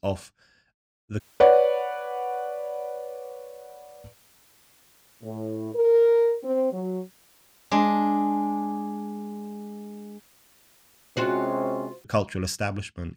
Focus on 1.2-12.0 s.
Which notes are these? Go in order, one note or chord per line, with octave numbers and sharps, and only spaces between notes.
B4 C#5 D5 F#5
A2
A#4
C4
F#3
G#3 D4
C3 G#3 C#4 F4 F#4 C5